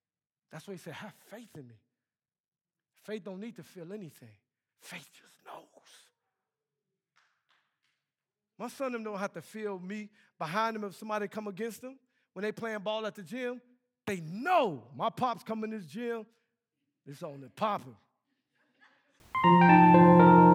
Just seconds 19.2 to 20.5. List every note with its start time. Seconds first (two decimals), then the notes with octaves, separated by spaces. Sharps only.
19.35 C6
19.44 F3 A#5
19.61 G5
19.69 D#4 A5
19.94 F3 C5
20.19 D#4 A#4